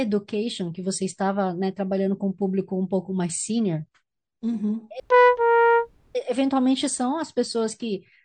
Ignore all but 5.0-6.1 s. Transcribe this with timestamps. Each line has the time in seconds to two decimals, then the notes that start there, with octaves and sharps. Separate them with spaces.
5.11 B4
5.40 A#4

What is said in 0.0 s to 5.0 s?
Education, que você estava, né, trabalhando com um público um pouco mais senior, uhum.